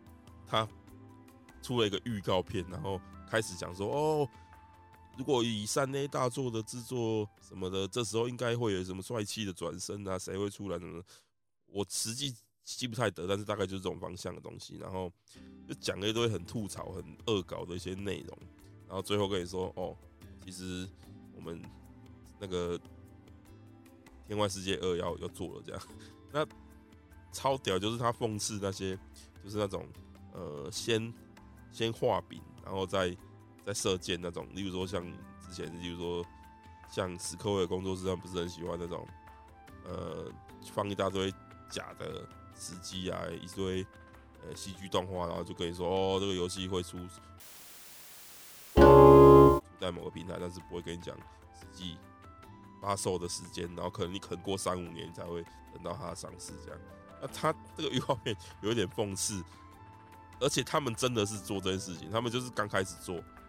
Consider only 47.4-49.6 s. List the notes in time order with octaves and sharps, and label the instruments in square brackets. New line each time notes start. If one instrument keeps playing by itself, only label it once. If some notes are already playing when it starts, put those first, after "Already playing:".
[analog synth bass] C#2 [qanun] C#4 D4 [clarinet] F4 [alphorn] G#4